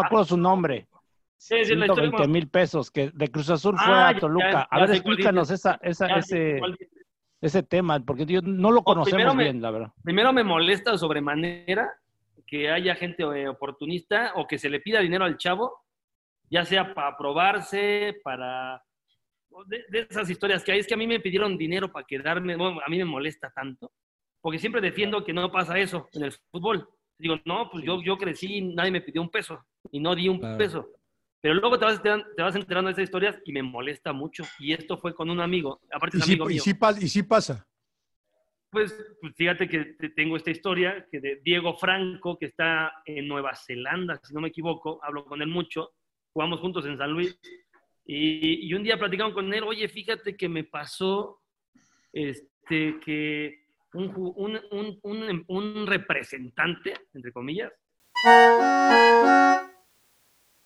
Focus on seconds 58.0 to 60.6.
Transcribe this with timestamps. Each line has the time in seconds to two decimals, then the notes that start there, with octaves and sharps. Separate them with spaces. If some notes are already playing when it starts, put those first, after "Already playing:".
58.16 B5
58.25 A#3 F#5 A#5
58.58 C#4 F#4
58.89 A#3 G#5 B5
59.22 C#4 F#4